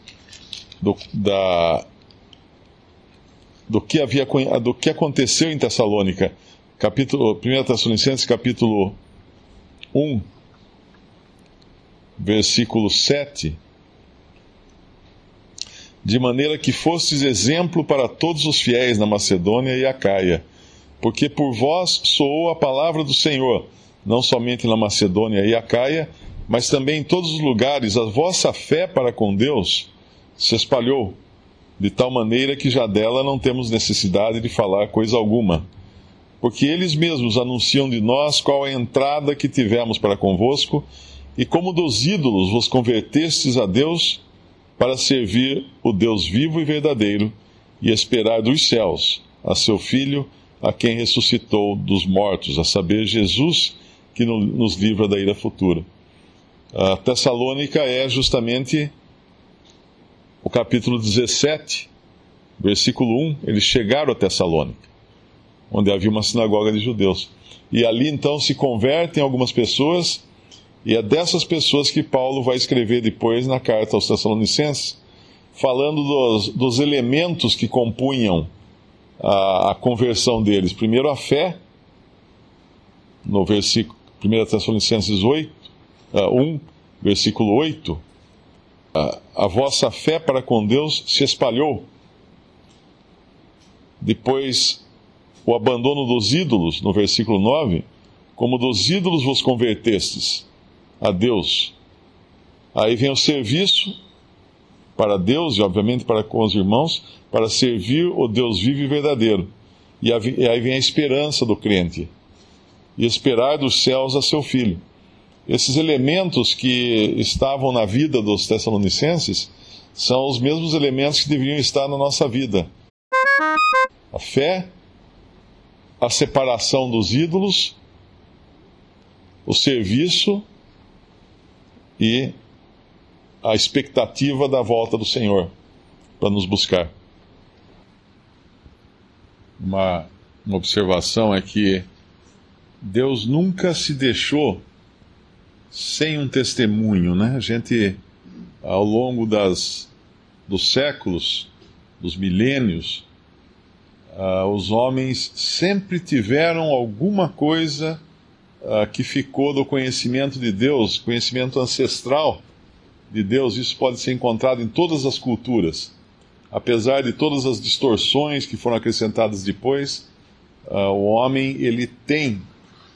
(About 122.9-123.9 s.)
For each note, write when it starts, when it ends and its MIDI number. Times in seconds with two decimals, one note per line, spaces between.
123.13 123.23 72
123.25 123.38 73
123.39 123.55 63
123.56 123.72 87
123.74 123.84 72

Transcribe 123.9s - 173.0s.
a fé, a separação dos ídolos, o serviço e a expectativa da volta do Senhor para nos buscar. Uma uma observação é que Deus nunca se deixou sem um testemunho, né? A gente, ao longo das, dos séculos, dos milênios, uh, os homens sempre tiveram alguma coisa uh, que ficou do conhecimento de Deus, conhecimento ancestral de Deus. Isso pode ser encontrado em todas as culturas. Apesar de todas as distorções que foram acrescentadas depois, uh, o homem ele tem